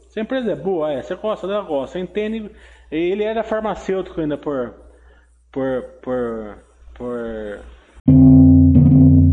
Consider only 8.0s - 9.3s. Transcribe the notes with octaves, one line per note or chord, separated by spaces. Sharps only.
F2 D3 C4
F2 D3 B3
B3
C4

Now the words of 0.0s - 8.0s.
Se a empresa é boa, é, você gosta dela, gosta, entende. Ele era farmacêutico ainda por, por, por, por,